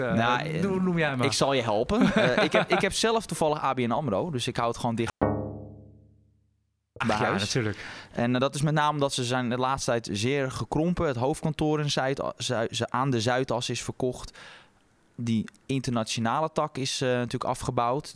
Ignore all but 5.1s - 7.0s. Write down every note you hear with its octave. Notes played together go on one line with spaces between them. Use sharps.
D2 G#2 F#4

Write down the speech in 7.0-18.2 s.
Ach, bij ja, huis. natuurlijk. En eh, dat is met name omdat ze zijn de laatste tijd zeer gekrompen. Het hoofdkantoor in Zuid, aan de Zuidas is verkocht. Die internationale tak is eh, natuurlijk afgebouwd.